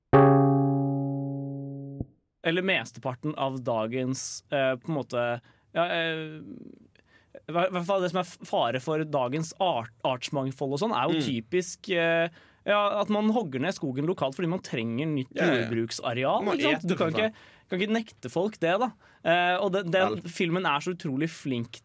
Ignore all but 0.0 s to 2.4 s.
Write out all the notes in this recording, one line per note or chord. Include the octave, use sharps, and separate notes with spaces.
C#3 G4 G#4 C#5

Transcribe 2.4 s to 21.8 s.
eller mesteparten av dagens eh, på en måte ja, eh, i hvert fall Det som er fare for dagens art, artsmangfold og sånn, er jo typisk eh, ja, at man hogger ned skogen lokalt fordi man trenger nytt Ja, ja, ja. jordbruksareal. Ikke sant? Du kan ikke, kan ikke nekte folk det, da. Eh, og den, den filmen er så utrolig flink